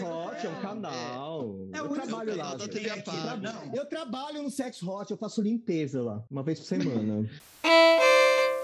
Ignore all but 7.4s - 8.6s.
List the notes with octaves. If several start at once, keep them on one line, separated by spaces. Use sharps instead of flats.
E4
C5 D5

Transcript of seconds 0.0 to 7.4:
Hot é um canal. É o eu trabalho lá. Eu trabalho no Sex Hot, eu faço limpeza lá, uma vez por semana.